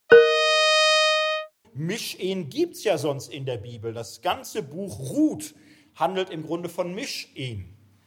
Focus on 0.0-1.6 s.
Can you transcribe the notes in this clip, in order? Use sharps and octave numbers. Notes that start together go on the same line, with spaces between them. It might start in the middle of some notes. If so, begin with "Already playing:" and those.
A#4 D#5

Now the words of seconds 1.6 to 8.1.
Mischehen gibt's ja sonst in der Bibel. Das ganze Buch ruht handelt im Grunde von Mischehen.